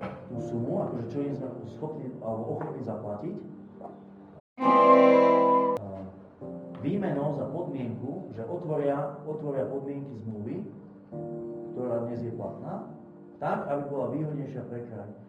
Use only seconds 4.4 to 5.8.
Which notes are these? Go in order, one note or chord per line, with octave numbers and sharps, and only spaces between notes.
E3 G#3 C4 E4 D5 C6
B5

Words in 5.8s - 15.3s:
výmenou za podmienku, že otvoria, otvoria podmienky zmluvy, ktorá dnes je platná, tak, aby bola výhodnejšia pre kraj.